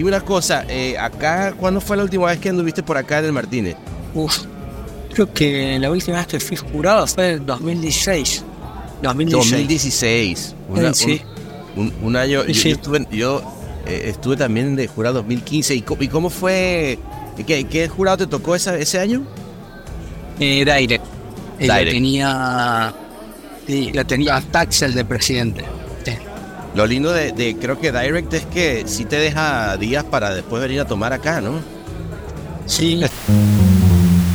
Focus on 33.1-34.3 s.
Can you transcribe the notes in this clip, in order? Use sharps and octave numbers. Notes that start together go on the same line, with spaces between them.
G#2
F#2
F#2
F2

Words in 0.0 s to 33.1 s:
una cosa. Eh, acá, ¿cuándo fue la última vez que anduviste por acá en el Martínez? Uf, creo que la última vez que fui jurado fue en 2016. 2016. 2016. Una- Sí. Un, un año. yo- Sí. Yo, estuve, yo, eh, estuve también de jurado 2015. ¿Y, co- y cómo fue? ¿Qué, qué jurado te tocó esa- ese año? Eh, Direct. Eh, Direct. Lo tenía. Sí, lo tenía Taxel de presidente. Lo lindo de, de- creo que Direct es que sí te deja días para después venir a tomar acá, ¿no? Sí,